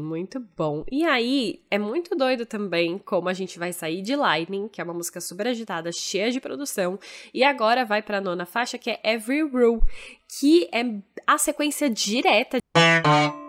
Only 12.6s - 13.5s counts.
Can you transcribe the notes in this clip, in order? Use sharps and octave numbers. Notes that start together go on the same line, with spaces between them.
E3
D3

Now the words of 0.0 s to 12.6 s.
muito bom. E aí, é muito doido também como a gente vai sair de Lightning, que é uma música super agitada, cheia de produção, e agora vai para a nona faixa, que é Every Rule, que é a sequência direta